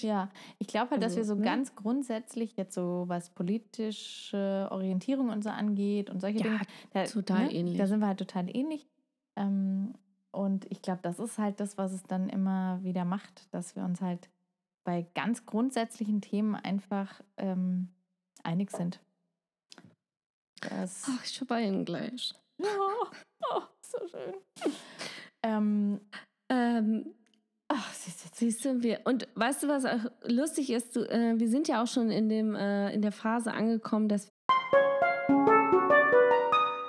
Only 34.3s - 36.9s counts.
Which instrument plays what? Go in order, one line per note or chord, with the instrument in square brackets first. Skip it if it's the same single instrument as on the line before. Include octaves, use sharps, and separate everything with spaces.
[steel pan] C6
C#5
F5
C#4
A4
F#4
D5
B4
A#5
D#6